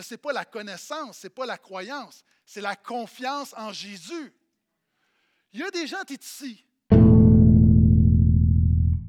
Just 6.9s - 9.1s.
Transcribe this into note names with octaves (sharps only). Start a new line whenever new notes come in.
E1 A2 A3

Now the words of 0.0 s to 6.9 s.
ce n'est pas la connaissance, ce n'est pas la croyance, c'est la confiance en Jésus. Il y a des gens, tu es ici,